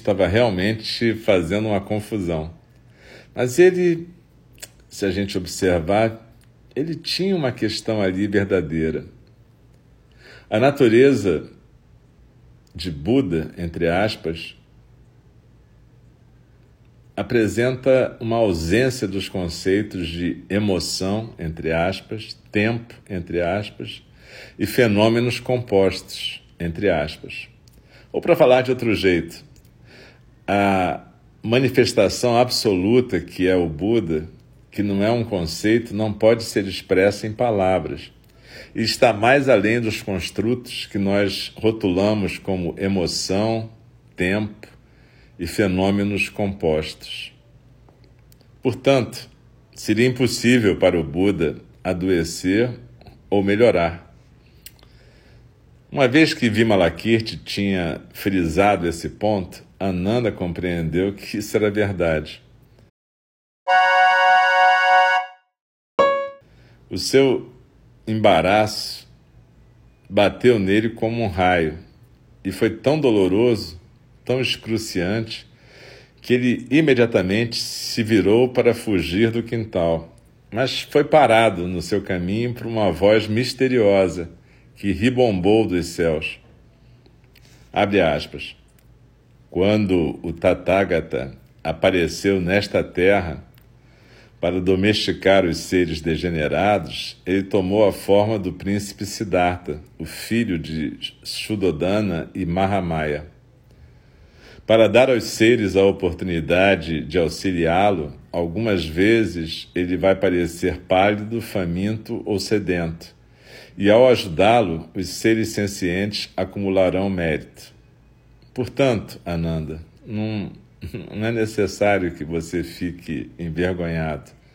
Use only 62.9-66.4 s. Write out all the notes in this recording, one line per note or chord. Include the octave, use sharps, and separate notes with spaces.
C#5 F#5 A#5 B5
C#5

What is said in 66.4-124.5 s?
O seu embaraço bateu nele como um raio e foi tão doloroso, tão excruciante, que ele imediatamente se virou para fugir do quintal, mas foi parado no seu caminho por uma voz misteriosa que ribombou dos céus. Abre aspas. Quando o Tathagata apareceu nesta terra para domesticar os seres degenerados, ele tomou a forma do príncipe Siddhartha, o filho de Shuddodana e Mahamaya. Para dar aos seres a oportunidade de auxiliá-lo, algumas vezes ele vai parecer pálido, faminto ou sedento, e ao ajudá-lo, os seres sencientes acumularão mérito. Portanto, Ananda, não, não é necessário que você fique envergonhado.